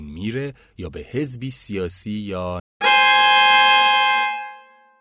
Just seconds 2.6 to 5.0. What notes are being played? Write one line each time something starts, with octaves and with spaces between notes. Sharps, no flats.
C5 G#5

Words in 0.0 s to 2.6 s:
میره یا به حزبی سیاسی یا